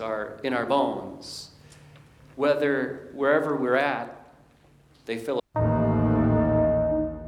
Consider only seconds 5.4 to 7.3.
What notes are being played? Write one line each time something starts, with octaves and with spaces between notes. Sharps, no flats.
A1 D#2 D#4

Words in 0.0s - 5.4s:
are in our bones. Whether wherever we're at, they fill